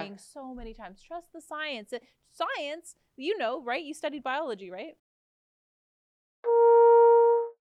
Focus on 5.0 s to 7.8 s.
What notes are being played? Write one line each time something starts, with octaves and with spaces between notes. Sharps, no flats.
A#4